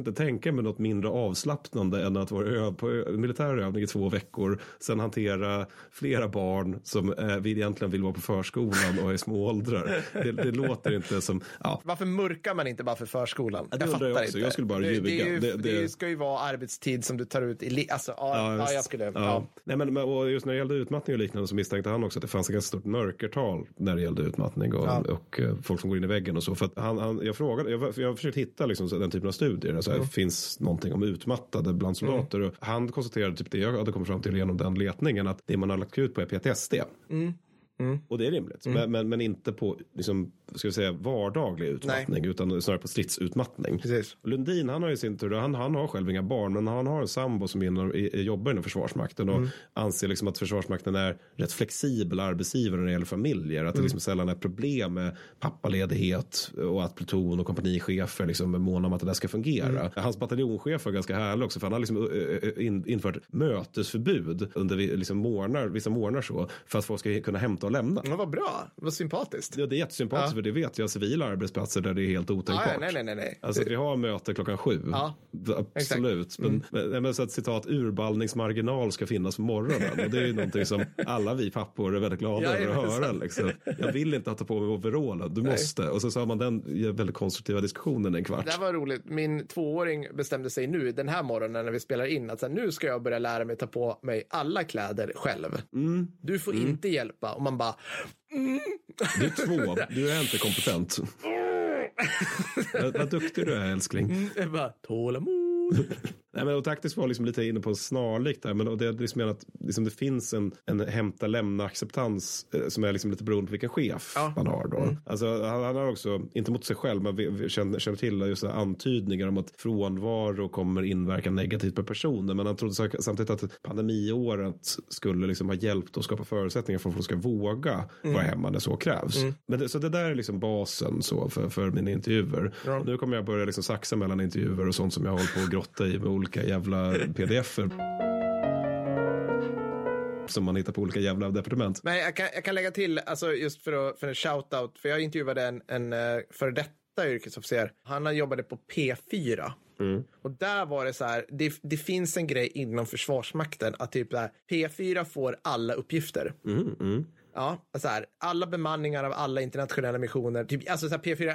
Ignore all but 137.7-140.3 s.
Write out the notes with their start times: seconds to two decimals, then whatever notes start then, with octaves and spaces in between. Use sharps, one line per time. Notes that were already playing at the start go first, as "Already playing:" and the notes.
Already playing: F#3
137.79 F5
138.00 A#3 E5
138.21 E5
138.43 C#3 D#5
138.64 D5
138.85 C#3 C#5
138.97 A#4
139.06 B4
139.28 B3 A#4
139.57 A4
139.72 B3
139.86 B4